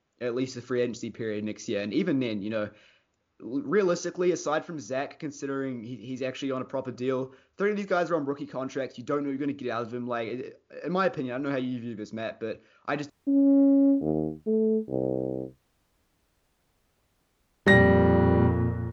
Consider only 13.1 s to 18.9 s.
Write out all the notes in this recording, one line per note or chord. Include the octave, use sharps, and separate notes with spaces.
C#4
D#2
A3
C2
F2 A#2 G3 A#6